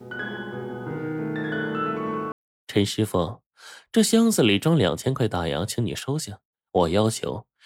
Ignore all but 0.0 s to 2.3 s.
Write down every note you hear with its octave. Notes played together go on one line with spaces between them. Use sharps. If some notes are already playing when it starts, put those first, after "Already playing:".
Already playing: B2 G#3
F#6
G#3 G#6
B2
D#3
A3
A6
G#6
A3 F#6
E6
A3
C#6
C#6